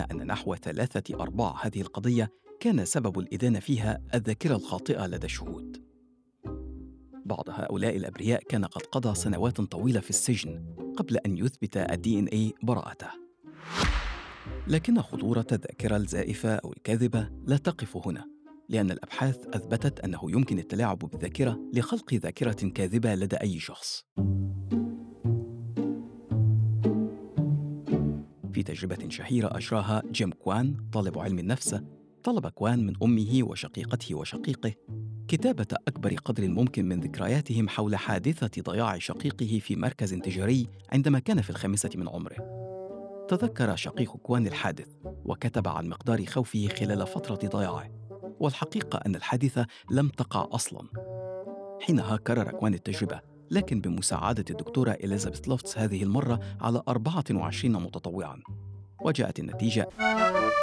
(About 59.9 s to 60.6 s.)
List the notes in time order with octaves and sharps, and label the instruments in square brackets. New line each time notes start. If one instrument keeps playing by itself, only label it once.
[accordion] A3 F#5
F#3 E5
A2 D5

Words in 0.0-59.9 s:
أن نحو ثلاثة أرباع هذه القضية كان سبب الإدانة فيها الذاكرة الخاطئة لدى الشهود. بعض هؤلاء الأبرياء كان قد قضى سنوات طويلة في السجن قبل أن يثبت الدي إن إي براءته. لكن خطورة الذاكرة الزائفة أو الكاذبة لا تقف هنا. لأن الأبحاث أثبتت أنه يمكن التلاعب بالذاكرة لخلق ذاكرة كاذبة لدى أي شخص. في تجربة شهيرة أجراها جيم كوان طالب علم النفس، طلب كوان من أمه وشقيقته وشقيقه كتابة أكبر قدر ممكن من ذكرياتهم حول حادثة ضياع شقيقه في مركز تجاري عندما كان في الخامسة من عمره. تذكر شقيق كوان الحادث وكتب عن مقدار خوفه خلال فترة ضياعه. والحقيقة أن الحادثة لم تقع أصلا. حينها كرر كوان التجربة لكن بمساعدة الدكتورة إليزابيث لوفتس هذه المرة على 24 متطوعا. وجاءت النتيجة